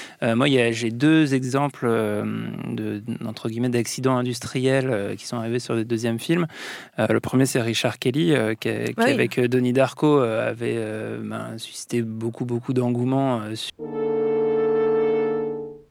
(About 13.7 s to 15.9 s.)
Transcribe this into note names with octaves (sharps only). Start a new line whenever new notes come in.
D3 A#3 D#4 G#4 A4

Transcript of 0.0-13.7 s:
Euh, moi, j'ai deux exemples euh, de entre guillemets d'accidents industriels euh, qui sont arrivés sur le deuxième film. Euh, le premier, c'est Richard Kelly, euh, qui, qui, Oui. avec Donnie Darko, euh, avait euh, ben, suscité beaucoup, beaucoup d'engouement euh,